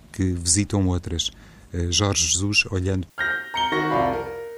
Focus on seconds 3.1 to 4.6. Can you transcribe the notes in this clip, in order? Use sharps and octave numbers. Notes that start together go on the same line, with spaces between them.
F6 G6 A#6
A#5 C#7 G7
D#3 F#4 C#6 A#6
C2 F2 D5 F5 B5
A#4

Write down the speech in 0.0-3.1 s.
que visitam outras. Uh, Jorge Jesus, olhando